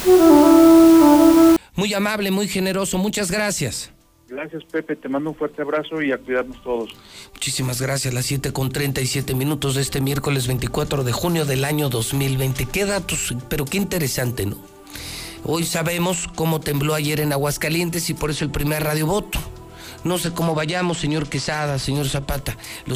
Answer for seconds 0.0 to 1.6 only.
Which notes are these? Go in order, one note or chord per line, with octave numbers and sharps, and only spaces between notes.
F#4
E4
D4
E4
D4
E4
E4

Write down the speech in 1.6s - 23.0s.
muy amable, muy generoso. Muchas gracias. Gracias, Pepe. Te mando un fuerte abrazo y a cuidarnos todos. Muchísimas gracias. Las 7 con 37 minutos de este miércoles 24 de junio del año 2020. Qué datos, pero qué interesante, ¿no? Hoy sabemos cómo tembló ayer en Aguascalientes y por eso el primer radio voto. No sé cómo vayamos, señor Quesada, señor Zapata. ¿Lo